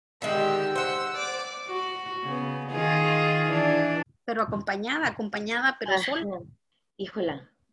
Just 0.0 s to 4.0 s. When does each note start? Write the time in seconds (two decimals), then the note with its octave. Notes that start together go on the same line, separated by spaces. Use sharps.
0.22 D3 D#3 G#3 G4 E6
0.75 C5 F#5 E6
1.14 D5 D6
1.68 F#4
2.24 C#3 B3
2.72 D#3 F4 G#4
3.48 E3 D4